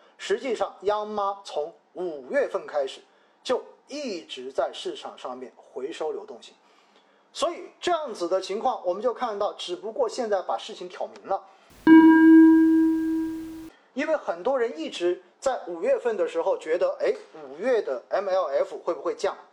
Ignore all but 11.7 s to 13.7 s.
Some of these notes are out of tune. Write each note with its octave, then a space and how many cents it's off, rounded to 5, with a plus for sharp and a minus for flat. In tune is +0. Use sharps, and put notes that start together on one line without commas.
E4 -40